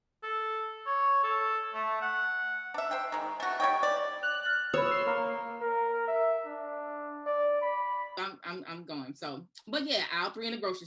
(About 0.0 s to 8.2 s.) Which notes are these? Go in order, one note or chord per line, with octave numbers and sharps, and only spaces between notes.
A4
C#5
A4
A3
F#5
D4 E5
C5 G5
D#3 G#3
A3 F#4
G3 C#5 D#5 G5
D5
F#6 F7
F6 A6
C#5 B5 D#6 E6
C6
A#3 A#5 F6
A#4
E5
D4
D5
B5